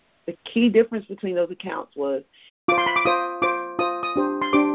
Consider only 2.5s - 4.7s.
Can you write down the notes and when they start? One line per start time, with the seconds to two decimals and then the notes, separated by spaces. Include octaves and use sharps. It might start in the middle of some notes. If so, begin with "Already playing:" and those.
2.68 F4 D6
2.72 C5
2.78 C6
2.86 B5
2.96 D6
3.05 F4 C5 D#6
3.42 F4 C5 D6
3.79 F4 C5 D#6
4.03 D#6
4.16 D4 G4 C5
4.42 C6
4.53 D4 G4 C5 D6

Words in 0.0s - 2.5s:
The key difference between those accounts was